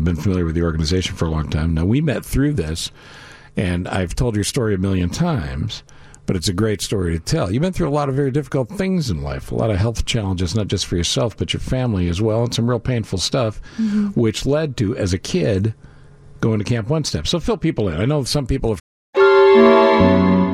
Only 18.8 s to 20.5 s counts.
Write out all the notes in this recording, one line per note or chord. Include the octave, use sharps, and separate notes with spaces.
G4 C#5 A5 C6 F6
A#3 E4
F#2 B3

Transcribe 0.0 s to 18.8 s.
been familiar with the organization for a long time. Now, we met through this, and I've told your story a million times, but it's a great story to tell. You've been through a lot of very difficult things in life, a lot of health challenges, not just for yourself, but your family as well, and some real painful stuff, Mhm. which led to, as a kid, going to Camp One Step. So fill people in. I know some people have